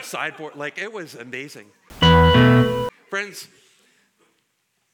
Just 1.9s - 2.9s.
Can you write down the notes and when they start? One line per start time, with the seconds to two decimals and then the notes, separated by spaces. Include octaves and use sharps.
2.02 E2 B4
2.34 B2 A3